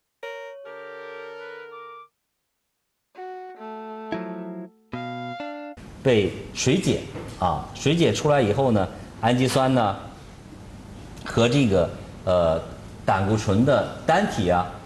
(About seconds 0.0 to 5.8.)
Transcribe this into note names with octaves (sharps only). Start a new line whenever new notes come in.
A#4 C#5
D3 G4 A4 A#4
B4
D6
F#4
A3
F3 F#3 E4
B2 F5
D4